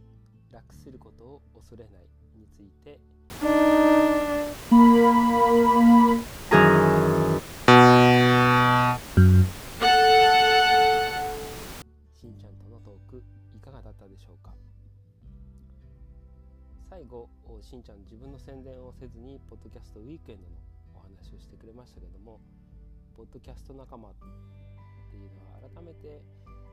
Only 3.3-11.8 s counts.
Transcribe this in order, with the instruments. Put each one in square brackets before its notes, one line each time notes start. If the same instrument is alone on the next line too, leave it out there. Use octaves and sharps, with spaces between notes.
[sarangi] D4 [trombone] D#4
[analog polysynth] A#3 B5
[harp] F#2 D#3 E3 G#4 A#4 A#5
[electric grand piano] B2
[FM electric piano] F#2
[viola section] A4 F#5